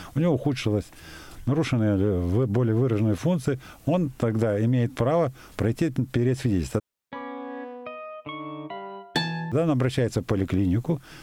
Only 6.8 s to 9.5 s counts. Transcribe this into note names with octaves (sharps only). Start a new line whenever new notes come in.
B3 C#4 B5 D6
D#5
D3 D#4 C#6
G3 F5 B5
B2 E3 G#5 A5